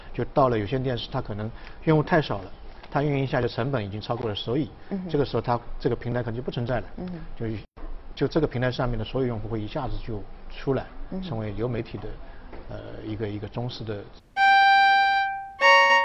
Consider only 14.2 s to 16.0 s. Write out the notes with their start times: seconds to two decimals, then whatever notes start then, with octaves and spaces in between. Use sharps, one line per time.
14.38 G5
15.60 C#5 A#5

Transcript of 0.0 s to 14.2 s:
就到了有线电视它可能用户太少了，它运营下去成本已经超过了收益。嗯这个时候它这个平台可能就不存在了。嗯就就这个平台上面的所有用户会一下子就。出来成为流媒体的呃一个一个忠实的